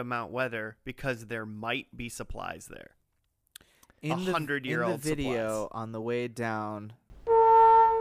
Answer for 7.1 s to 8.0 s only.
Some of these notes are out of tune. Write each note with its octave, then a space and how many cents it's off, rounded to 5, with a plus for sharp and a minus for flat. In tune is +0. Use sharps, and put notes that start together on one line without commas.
A4 +45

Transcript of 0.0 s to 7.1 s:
Mount Weather because there might be supplies there. In the, 100-year-old video supplies. on the way down